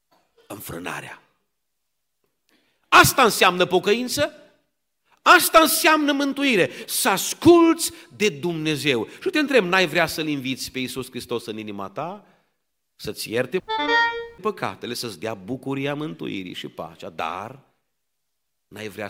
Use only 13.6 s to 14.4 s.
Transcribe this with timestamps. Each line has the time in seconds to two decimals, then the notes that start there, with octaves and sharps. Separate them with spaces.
13.69 A4
13.79 D4
13.88 A#4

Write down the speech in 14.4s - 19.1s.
păcatele, să-ți dea bucuria mântuirii și pacea, dar n-ai vrea